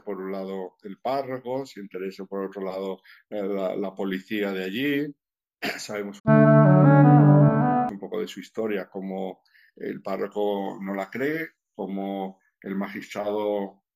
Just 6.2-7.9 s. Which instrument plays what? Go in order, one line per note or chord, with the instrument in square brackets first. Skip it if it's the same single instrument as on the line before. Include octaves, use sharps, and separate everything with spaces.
[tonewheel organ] D3 [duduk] A3
[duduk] A3
F#3
C#4
B3
G3
A3
B3